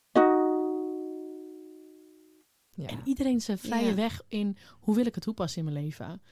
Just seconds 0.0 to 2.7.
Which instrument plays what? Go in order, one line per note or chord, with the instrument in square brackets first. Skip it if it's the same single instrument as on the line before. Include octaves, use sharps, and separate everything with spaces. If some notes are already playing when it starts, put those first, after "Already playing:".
[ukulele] D#4 F#4 D#5